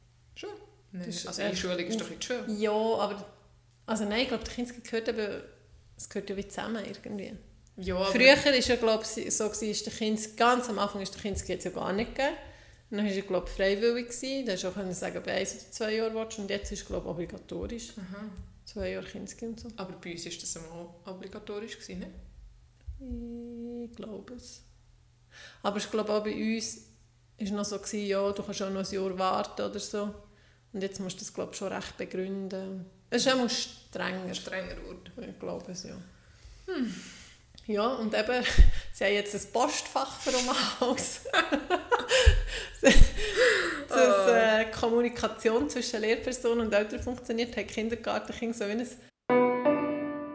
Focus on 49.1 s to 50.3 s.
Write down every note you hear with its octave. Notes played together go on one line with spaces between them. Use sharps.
B3
D4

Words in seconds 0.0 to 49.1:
Schon? Nein, ist also Einschulung ist doch nicht schön. ja, aber... Also nein, ich glaube, der Kinski gehört eben... Es gehört ja wie zusammen irgendwie. Ja, Früher war ja, glaube ich, so, gewesen, ist der Kinski, ganz am Anfang ist der jetzt ja gar nicht gegeben. Dann war er, glaube ich, freiwillig. Gewesen. Da hast du auch sagen, bei eins oder zwei Jahren willst. Und jetzt ist es, glaube ich, obligatorisch. Aha. Zwei Jahre Kinski und so. Aber bei uns war das einmal obligatorisch, gewesen, ne? Ich glaube es. Aber ich glaube auch bei uns war noch so, gewesen, ja, du kannst auch noch ein Jahr warten oder so. Und jetzt musst du das, glaube ich, schon recht begründen. Es ist auch strenger. Strenger wurde. Ich glaube es, ja. Ja, und eben, sie haben jetzt ein Postfach für um Hals. Dass äh, Kommunikation zwischen Lehrperson und Eltern funktioniert, hat Kindergartenkind so wie ein